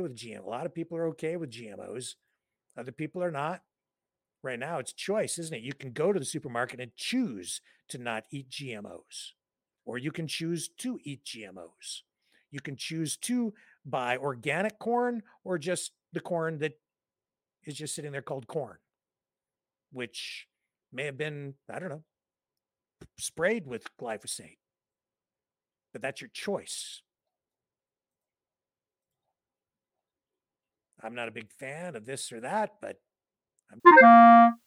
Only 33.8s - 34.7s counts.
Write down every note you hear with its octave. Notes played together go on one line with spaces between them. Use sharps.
F4
D#4
C5
A#3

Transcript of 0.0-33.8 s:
with GM. A lot of people are okay with GMOs. Other people are not. right now it's choice, isn't it? You can go to the supermarket and choose to not eat GMOs, or you can choose to eat GMOs. You can choose to buy organic corn or just the corn that is just sitting there called corn, which may have been, I don't know, sprayed with glyphosate. But that's your choice. I'm not a big fan of this or that, but I'm